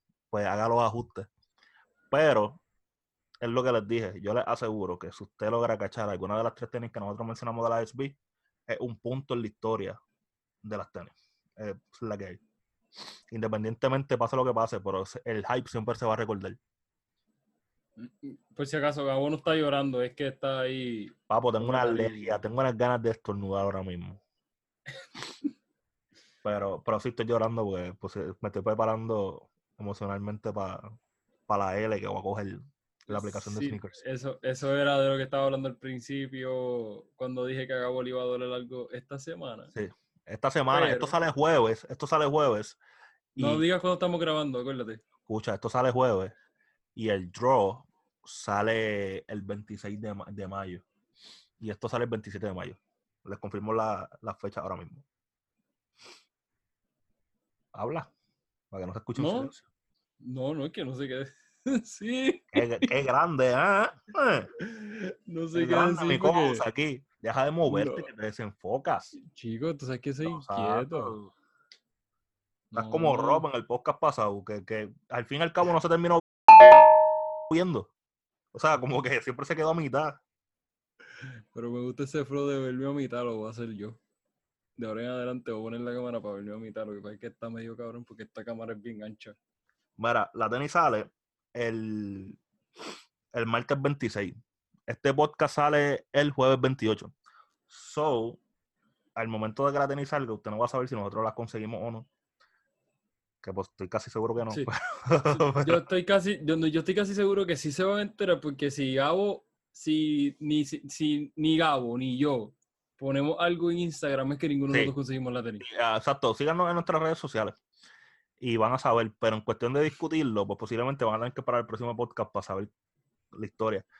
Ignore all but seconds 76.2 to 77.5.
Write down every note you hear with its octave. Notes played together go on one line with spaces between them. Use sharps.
A5
D#5
A#5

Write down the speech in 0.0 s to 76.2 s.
pues haga los ajustes. Pero es lo que les dije. Yo les aseguro que si usted logra cachar alguna de las tres tenis que nosotros mencionamos de la SB, es un punto en la historia de las tenis. Es la que hay. Independientemente pase lo que pase, pero el hype siempre se va a recordar. Por si acaso, Gabo no está llorando, es que está ahí. Papo, tengo una alergia, tengo unas ganas de estornudar ahora mismo. Pero, pero sí estoy llorando porque pues, me estoy preparando emocionalmente para la L que voy a coger la aplicación de sneakers. Eso, eso era de lo que estaba hablando al principio, cuando dije que a Gabo le iba a doler algo esta semana. Sí. Esta semana, esto sale jueves, esto sale jueves. Y No digas cuando estamos grabando, acuérdate. escucha, esto sale jueves y el draw sale el 26 de, ma- de mayo. Y esto sale el 27 de mayo. Les confirmo la, la fecha ahora mismo. Habla, para que no se escuche un No. silencio. No, no, es que no sé qué. sí, Qué, qué grande, ¿ah? Eh, no Qué sé qué grande mi cosa aquí. Deja de moverte, No. que te desenfocas. Chico, tú sabes que soy No, inquieto. Estás como. Rob en el podcast pasado, que, que al fin y al cabo no se terminó